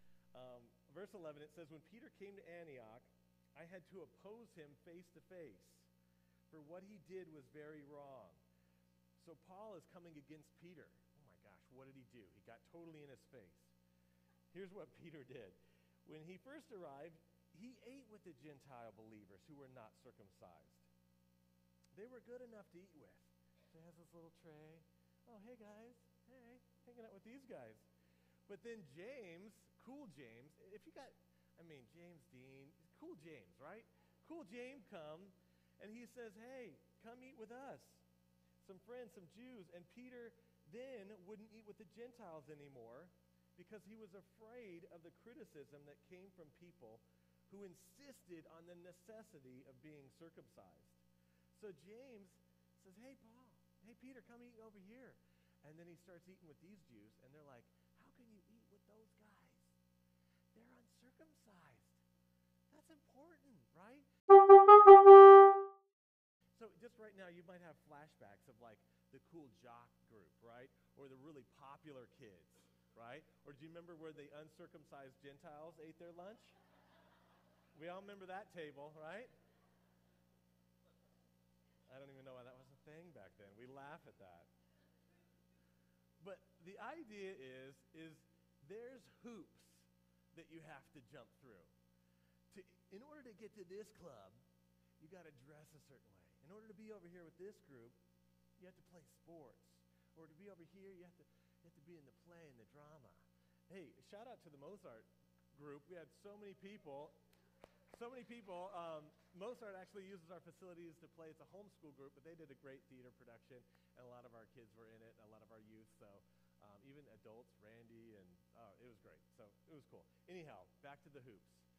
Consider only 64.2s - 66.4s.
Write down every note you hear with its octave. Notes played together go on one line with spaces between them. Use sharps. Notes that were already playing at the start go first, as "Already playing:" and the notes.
G4
G4
G#4
G4
G4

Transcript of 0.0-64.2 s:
Um, verse 11, it says, When Peter came to Antioch, I had to oppose him face to face, for what he did was very wrong. So Paul is coming against Peter. Oh my gosh, what did he do? He got totally in his face. Here's what Peter did. When he first arrived, he ate with the Gentile believers who were not circumcised. They were good enough to eat with. So he has this little tray. Oh, hey guys. Hey, hanging out with these guys. But then James, cool James, if you got, I mean, James Dean, cool James, right? Cool James come and he says, hey, come eat with us some friends, some Jews, and Peter then wouldn't eat with the Gentiles anymore because he was afraid of the criticism that came from people who insisted on the necessity of being circumcised. So James says, Hey, Paul, hey, Peter, come eat over here. And then he starts eating with these Jews, and they're like, How can you eat with those guys? They're uncircumcised. That's important, right?